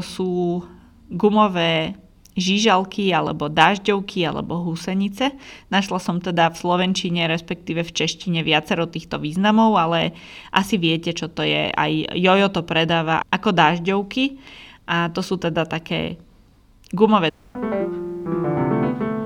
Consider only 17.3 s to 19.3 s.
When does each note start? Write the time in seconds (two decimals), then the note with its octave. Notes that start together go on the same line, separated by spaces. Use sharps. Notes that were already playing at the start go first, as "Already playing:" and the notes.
17.55 B3
17.62 A3
17.72 G3
17.80 F3
18.26 E3
18.32 F3
18.44 D3
18.57 C3
18.71 A3
18.83 B3
19.00 A3